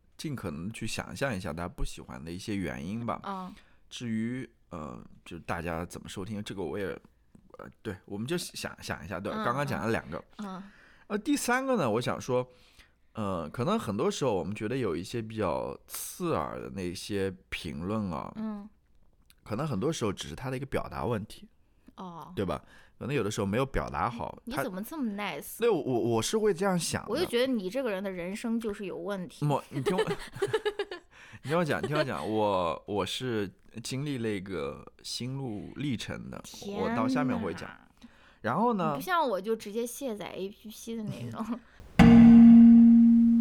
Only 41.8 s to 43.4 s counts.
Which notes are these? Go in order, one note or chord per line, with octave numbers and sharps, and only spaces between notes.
A#3